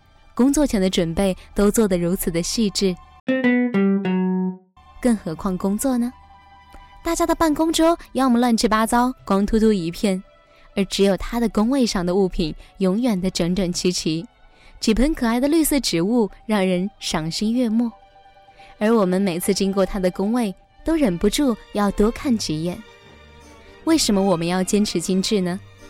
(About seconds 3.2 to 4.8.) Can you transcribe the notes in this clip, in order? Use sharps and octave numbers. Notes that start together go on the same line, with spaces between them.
C4
B3
G3
F#3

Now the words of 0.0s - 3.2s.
工作前的准备都做得如此的细致，